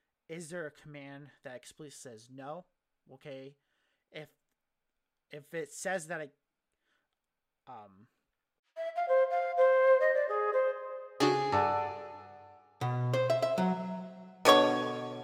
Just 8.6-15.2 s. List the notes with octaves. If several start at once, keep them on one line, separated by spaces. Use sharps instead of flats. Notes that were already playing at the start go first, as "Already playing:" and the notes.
E5
F5
C5
F5
C5
D#5
D5
G#4
C5
C#3 D4 F#4 G#4
G2 A4 D5 F#5
B2
C5
E5
E5
F#3
B2 D3 C#5 C#6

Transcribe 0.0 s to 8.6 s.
is there a command that explicitly says no? Okay. If if it says that I um